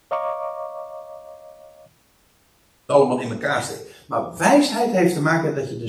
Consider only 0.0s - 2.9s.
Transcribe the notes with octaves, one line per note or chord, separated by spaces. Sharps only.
C#5 D#5 F5 A#5 C#6 D6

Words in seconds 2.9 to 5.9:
allemaal in elkaar zit. Maar wijsheid heeft te maken dat je de